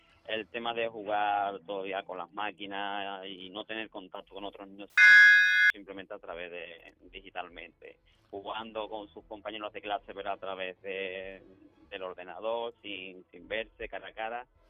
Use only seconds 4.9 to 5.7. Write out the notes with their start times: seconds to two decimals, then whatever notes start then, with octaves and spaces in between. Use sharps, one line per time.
4.97 F#6 G#6 A6 C7 D#7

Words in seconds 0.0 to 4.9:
el tema de jugar todavía con las máquinas y no tener contacto con otros niños